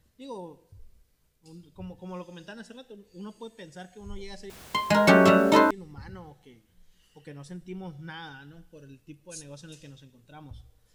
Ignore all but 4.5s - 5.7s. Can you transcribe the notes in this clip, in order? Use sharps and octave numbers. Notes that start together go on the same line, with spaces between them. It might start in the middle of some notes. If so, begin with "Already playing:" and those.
C6
G#3 A#4
F#3 A3 C#4 G4
G3 F#4 E5
D#4 A4 B4 C5